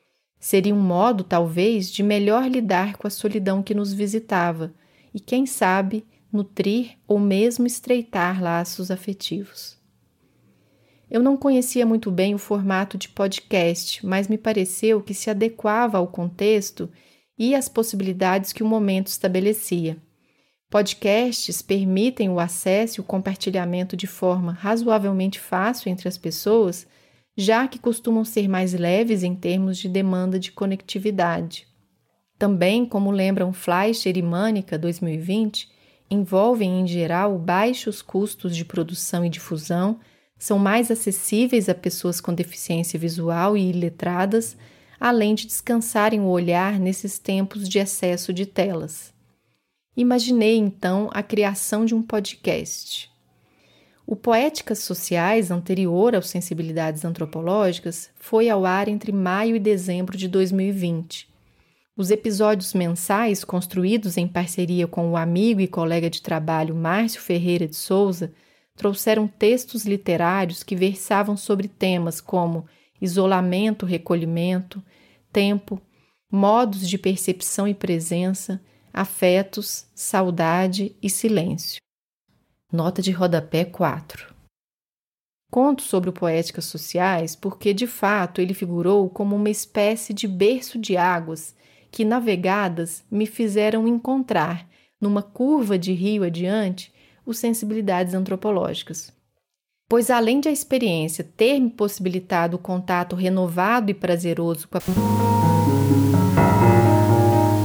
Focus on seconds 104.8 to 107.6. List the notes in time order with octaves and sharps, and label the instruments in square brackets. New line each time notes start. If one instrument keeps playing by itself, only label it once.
[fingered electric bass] F#3
[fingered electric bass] G#2 G#3 [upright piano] A#3
[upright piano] A#3
E3
C#3
C#3
F#2
[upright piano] B1 [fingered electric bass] G#2 G#3
[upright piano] A#2
D#4
A#2
D#4